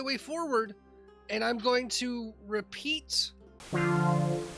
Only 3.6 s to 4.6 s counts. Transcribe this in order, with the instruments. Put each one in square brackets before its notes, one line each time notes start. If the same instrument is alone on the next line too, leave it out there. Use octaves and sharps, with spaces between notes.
[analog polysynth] D3 F3 F4